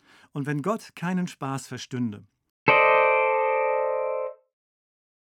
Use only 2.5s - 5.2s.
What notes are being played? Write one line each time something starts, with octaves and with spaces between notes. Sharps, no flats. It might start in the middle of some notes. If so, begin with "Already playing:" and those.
A4 C5 D5 D#5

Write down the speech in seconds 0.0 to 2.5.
Und wenn Gott keinen Spaß verstünde,